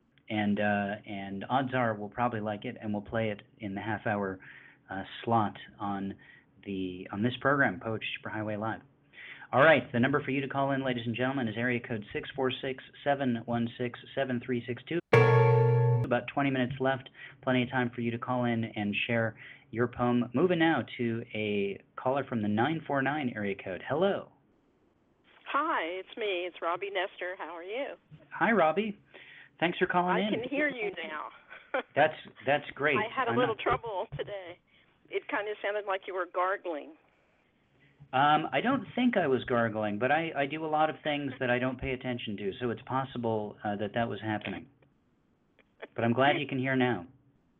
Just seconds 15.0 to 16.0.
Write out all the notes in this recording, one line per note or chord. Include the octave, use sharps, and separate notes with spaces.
B2 A4 A#4 C#5